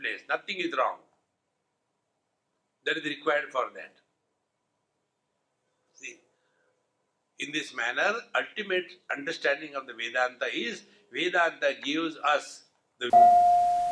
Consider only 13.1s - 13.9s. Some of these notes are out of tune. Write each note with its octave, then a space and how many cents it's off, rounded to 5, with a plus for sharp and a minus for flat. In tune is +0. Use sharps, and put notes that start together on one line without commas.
F5 +20